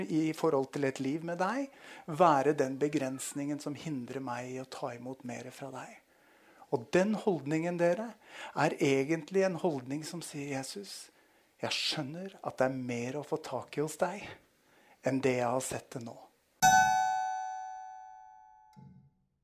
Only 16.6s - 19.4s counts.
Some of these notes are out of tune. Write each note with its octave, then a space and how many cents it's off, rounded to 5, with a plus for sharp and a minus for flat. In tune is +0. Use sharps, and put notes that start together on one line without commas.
F#5 +30 A5 -40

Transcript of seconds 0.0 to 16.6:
i forhold til et liv med deg være den begrensningen som hindrer meg i å ta imot mer fra deg. Og den holdningen, dere, er egentlig en holdning som sier Jesus, jeg skjønner at det er mer å få tak i hos deg enn det jeg har sett det nå.